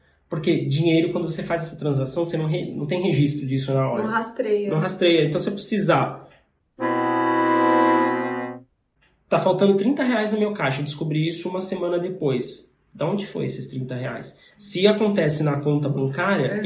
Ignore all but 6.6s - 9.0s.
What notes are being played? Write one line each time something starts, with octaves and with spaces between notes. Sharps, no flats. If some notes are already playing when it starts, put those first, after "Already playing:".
B2 C4 E4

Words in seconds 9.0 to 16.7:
tá faltando 30 reais no meu caixa, eu descobri isso uma semana depois. Da onde foi esses 30 reais? Se acontece na conta bancária, Uhum.